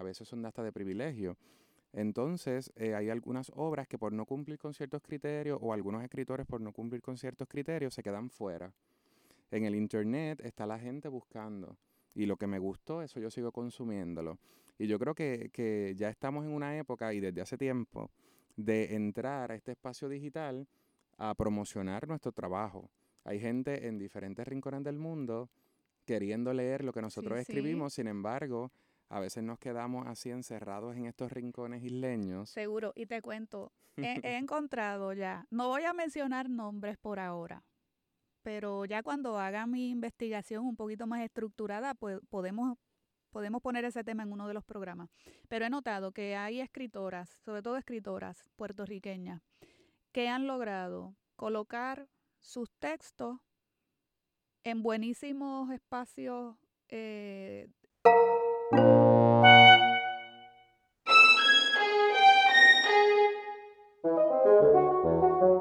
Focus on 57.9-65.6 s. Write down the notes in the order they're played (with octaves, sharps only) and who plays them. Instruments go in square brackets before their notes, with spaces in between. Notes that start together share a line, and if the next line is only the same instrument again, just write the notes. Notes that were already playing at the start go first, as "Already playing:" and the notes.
[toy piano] A#4 F5 A#5
[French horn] A#2 [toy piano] D4 F4 C5
[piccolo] F#5
[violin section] E6
G#6
G#4
G5
A#6
G#4
[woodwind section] E3
D#5
C4
G#3
D2
F#4
F#4
E2
F#4
F#3